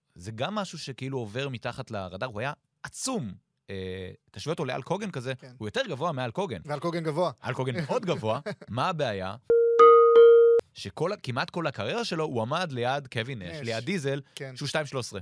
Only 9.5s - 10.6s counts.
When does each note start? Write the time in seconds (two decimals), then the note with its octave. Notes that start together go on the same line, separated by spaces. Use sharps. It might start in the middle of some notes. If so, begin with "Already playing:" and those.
Already playing: A#4
9.79 A#4 D#6
10.16 A#4